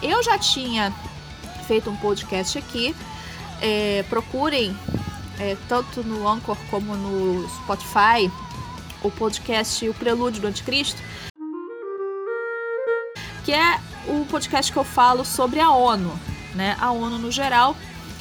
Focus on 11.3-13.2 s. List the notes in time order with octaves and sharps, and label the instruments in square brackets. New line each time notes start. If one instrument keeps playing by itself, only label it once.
[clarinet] D#4
F4
A#4
G4
G4
A#4
C5
A#4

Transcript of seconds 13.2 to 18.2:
que é o podcast que eu falo sobre a ONU, né? A ONU no geral